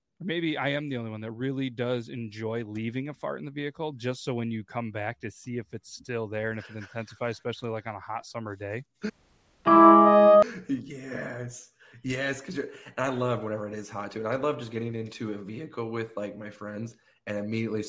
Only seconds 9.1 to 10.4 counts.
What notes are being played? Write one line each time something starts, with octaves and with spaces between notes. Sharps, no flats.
G#3 E4 D6
D#5